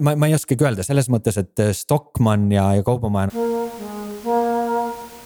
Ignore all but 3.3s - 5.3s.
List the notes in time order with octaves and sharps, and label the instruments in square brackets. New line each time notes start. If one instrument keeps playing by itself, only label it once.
[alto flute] A#3
G#3
A#3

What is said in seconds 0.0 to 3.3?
ma, ma ei oskagi öelda selles mõttes, et Stockmann ja, ja Kaubamaja,